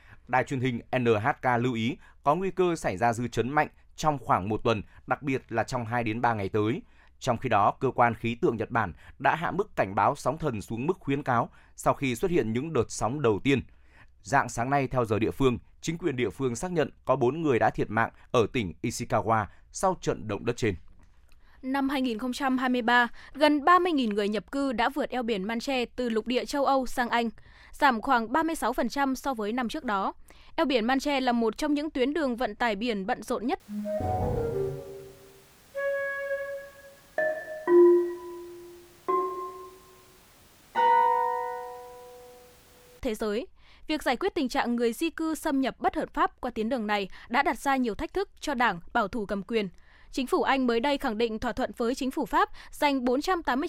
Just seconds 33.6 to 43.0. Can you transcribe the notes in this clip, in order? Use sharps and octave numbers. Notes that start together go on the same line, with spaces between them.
G#3
D#5
F#2 A2 F#5
D1 G#1 D#2 B4
C#3 A#4
G4
C#5
D#5
F4
F#4
B4 F#5 A#5 B5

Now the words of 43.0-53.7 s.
thế giới. Việc giải quyết tình trạng người di cư xâm nhập bất hợp pháp qua tuyến đường này đã đặt ra nhiều thách thức cho đảng bảo thủ cầm quyền. Chính phủ Anh mới đây khẳng định thỏa thuận với chính phủ Pháp dành 480